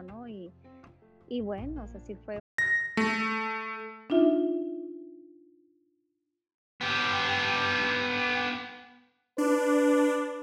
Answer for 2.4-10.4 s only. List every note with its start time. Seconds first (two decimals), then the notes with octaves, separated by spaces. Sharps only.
2.58 A#6
2.97 A3
4.10 D4 D#4 F4 E5
6.81 B3 G4
9.38 D4 B4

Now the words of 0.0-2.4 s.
¿no? Y, y bueno, o sea, sí fue